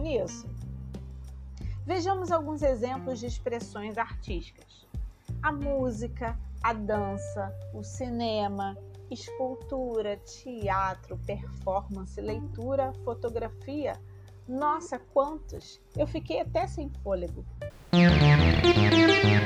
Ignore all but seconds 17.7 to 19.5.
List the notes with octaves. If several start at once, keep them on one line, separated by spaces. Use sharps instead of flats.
F3
D2
D3
E2
D#1
F4
G#2
E4
G4
G#2